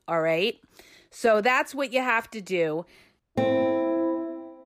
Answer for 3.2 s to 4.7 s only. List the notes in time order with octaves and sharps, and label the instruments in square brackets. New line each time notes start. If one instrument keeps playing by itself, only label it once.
[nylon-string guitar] C4 [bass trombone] E4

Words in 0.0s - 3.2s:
All right. So that's what you have to do.